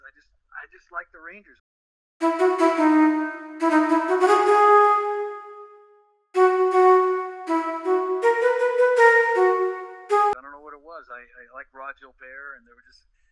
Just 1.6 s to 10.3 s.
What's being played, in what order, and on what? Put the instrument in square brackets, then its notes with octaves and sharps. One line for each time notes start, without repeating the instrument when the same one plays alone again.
[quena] E4
F#4
E4
D#4
E4
D#4
E4
F#4
F#4
G#4
G#4
F#4
F#4
E4
F#4
A#4
B4
B4
B4
A#4
F#4
G#4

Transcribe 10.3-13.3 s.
I don't know what it was. I, I like Rod Gilbert, and there were just